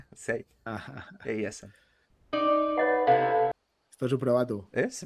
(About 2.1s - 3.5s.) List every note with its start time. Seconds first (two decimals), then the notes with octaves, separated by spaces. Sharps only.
2.33 D#4 D5
2.78 B4 C#5 D#5 F#5
3.07 C3 E4 A4 F5